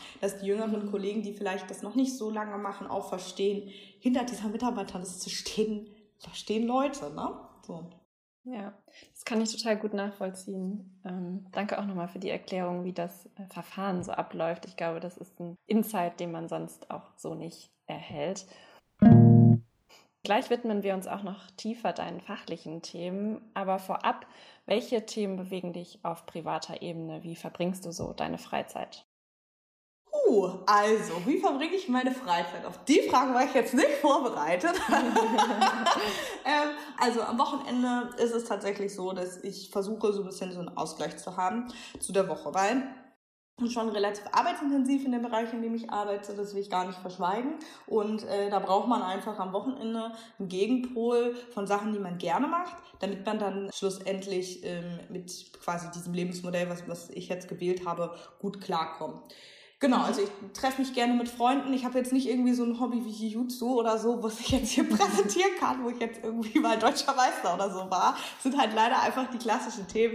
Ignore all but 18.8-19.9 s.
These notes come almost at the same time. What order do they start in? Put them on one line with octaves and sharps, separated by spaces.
G#3 A#3 D#3 A#2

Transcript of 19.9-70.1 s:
Gleich widmen wir uns auch noch tiefer deinen fachlichen Themen. Aber vorab, welche Themen bewegen dich auf privater Ebene? Wie verbringst du so deine Freizeit? Uh, also, wie verbringe ich meine Freizeit? Auf die Frage war ich jetzt nicht vorbereitet. ähm, also am Wochenende ist es tatsächlich so, dass ich versuche, so ein bisschen so einen Ausgleich zu haben zu der Woche, weil schon relativ arbeitsintensiv in dem Bereich, in dem ich arbeite, das will ich gar nicht verschweigen. Und äh, da braucht man einfach am Wochenende einen Gegenpol von Sachen, die man gerne macht, damit man dann schlussendlich ähm, mit quasi diesem Lebensmodell, was, was ich jetzt gewählt habe, gut klarkommt. Genau, also ich treffe mich gerne mit Freunden. Ich habe jetzt nicht irgendwie so ein Hobby wie Jiu-Jitsu oder so, was ich jetzt hier präsentieren kann, wo ich jetzt irgendwie mal deutscher Meister oder so war. Das sind halt leider einfach die klassischen Themen.